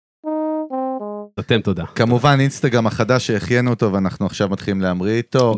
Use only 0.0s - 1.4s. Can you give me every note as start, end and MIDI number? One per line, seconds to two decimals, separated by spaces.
0.25 0.63 63
0.71 0.98 60
1.00 1.22 56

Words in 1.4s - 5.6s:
אתם תודה. כמובן אינסטגרם החדש שהחיינו אותו ואנחנו עכשיו מתחילים להמריא איתו.